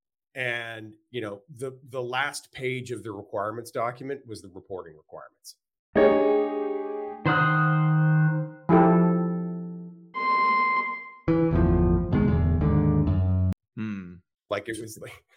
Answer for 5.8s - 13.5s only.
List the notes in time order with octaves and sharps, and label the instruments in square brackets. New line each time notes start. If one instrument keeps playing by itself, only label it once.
[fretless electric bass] A3 D4 [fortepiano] D#4 C#5 [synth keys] G4 G#4
[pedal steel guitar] D#3 C5 F#5 D#6 F6
[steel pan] F3 E4 G4 A4
[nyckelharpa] C6
[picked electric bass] E3
G1 E2 A2 F3
C2 B2 D#3 G#3
D1 E2
D#2 G#2 D3
F#2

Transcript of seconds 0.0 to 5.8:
And you know, the the last page of the requirements document was the reporting requirements.